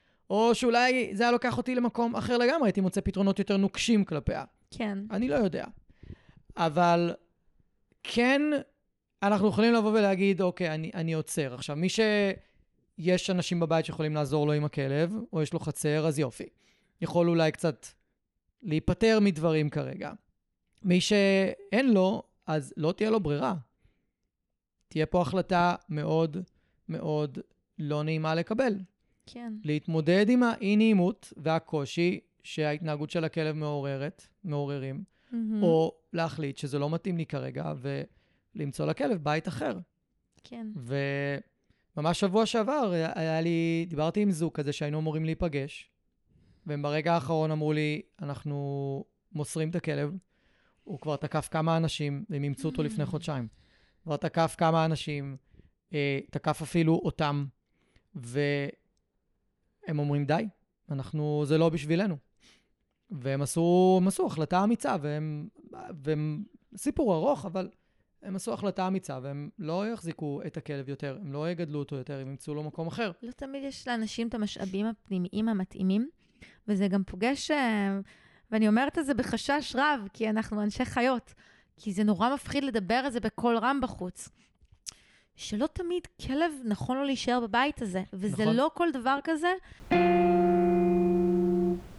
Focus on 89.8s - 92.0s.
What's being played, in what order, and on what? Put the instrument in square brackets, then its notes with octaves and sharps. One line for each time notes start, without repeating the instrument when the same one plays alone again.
[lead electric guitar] F#3 F4